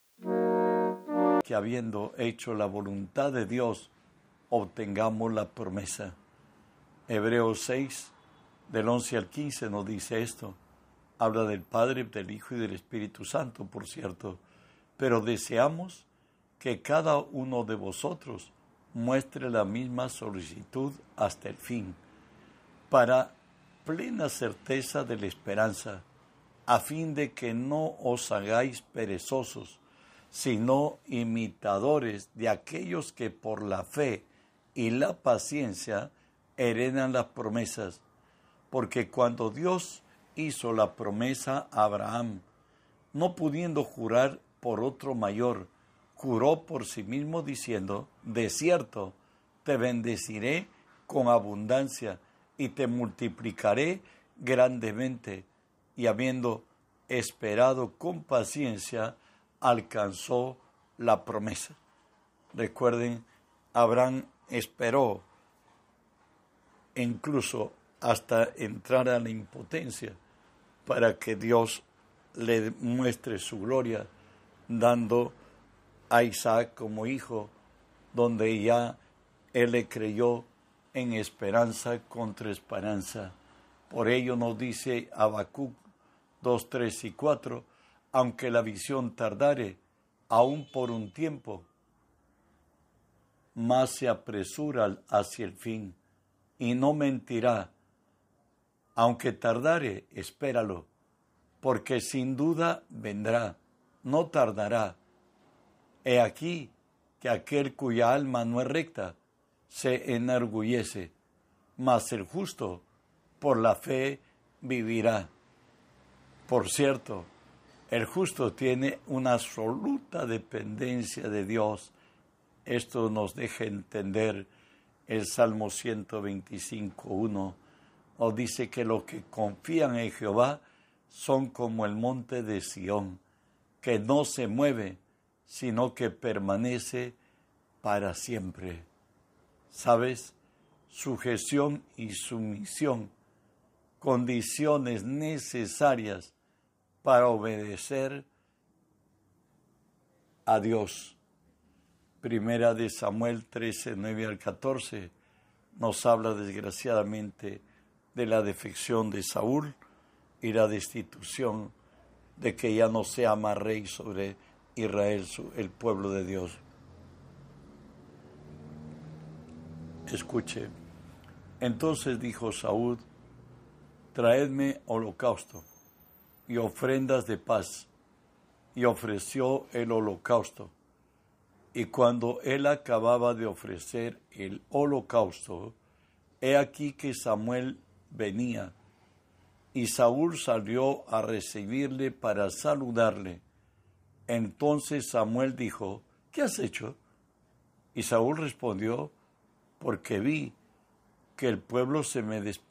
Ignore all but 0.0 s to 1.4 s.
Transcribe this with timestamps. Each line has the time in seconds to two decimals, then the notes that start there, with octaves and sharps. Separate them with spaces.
0.20 F#3 A#3 D#4
1.08 F#3 A#3 D4